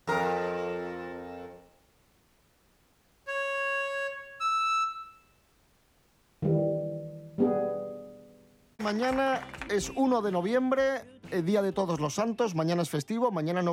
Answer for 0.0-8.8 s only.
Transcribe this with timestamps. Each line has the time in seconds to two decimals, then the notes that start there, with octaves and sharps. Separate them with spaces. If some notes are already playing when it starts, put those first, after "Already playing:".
0.07 F2 A#4
3.27 C#5
4.40 E6
6.42 D#3 E3 G3
7.38 G3 B3 G#4